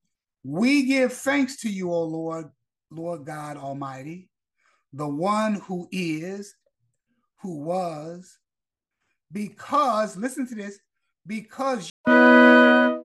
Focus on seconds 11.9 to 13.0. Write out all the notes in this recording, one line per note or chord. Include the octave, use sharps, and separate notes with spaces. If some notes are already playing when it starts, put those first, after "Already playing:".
B3 E4 B4 C#5 D#5 B5 F#6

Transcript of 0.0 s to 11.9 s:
We give thanks to you, O Lord, Lord God Almighty, the one who is who was, because, listen to this, because